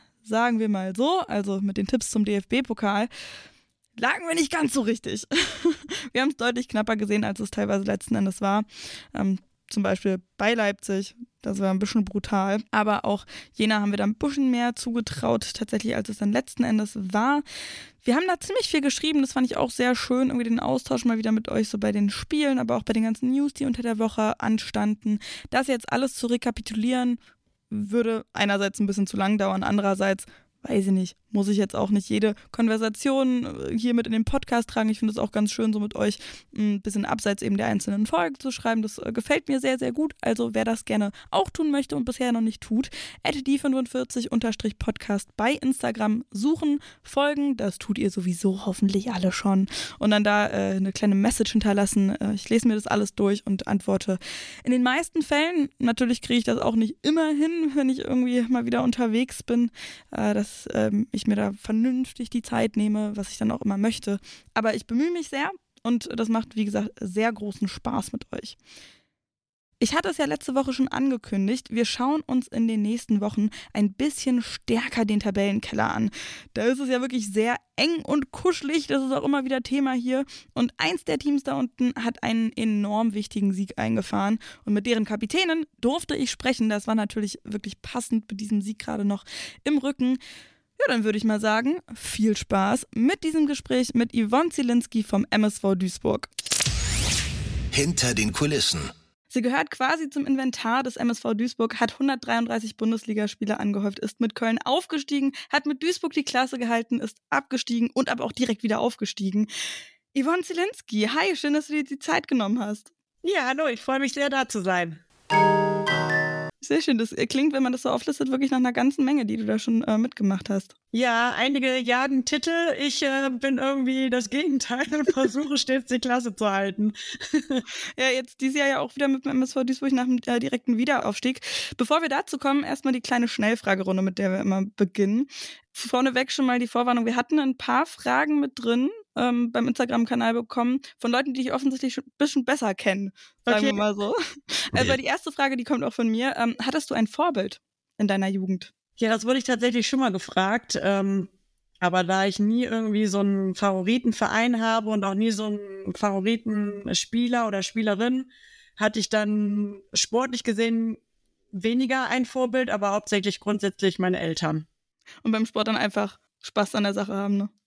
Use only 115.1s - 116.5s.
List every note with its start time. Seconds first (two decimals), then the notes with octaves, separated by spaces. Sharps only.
115.30 D#3 G3 G#3 A#5 G#6 C#7
115.87 B2 D#3 F#3 C6 G6 B6
116.10 A6